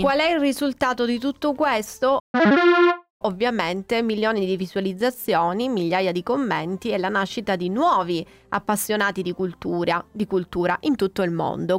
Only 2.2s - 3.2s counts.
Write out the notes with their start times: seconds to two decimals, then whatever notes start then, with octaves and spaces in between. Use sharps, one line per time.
2.34 B3
2.40 E4
2.45 G#3
2.51 C#4
2.56 F4